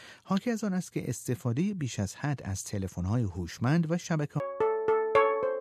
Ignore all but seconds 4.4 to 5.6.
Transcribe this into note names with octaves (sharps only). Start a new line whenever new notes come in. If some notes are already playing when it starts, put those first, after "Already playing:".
Already playing: C#5
A4
A4
A4 C#5
C5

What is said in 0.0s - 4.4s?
حاکی از آن است که استفاده بیش از حد از تلفن های هوشمند و شبکه